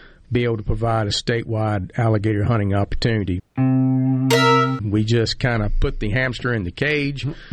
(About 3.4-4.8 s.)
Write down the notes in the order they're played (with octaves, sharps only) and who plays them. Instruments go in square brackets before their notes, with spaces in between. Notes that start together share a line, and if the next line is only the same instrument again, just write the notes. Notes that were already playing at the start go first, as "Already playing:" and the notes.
[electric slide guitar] C3
[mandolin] A#4 E5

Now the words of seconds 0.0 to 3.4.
be able to provide a statewide alligator hunting opportunity.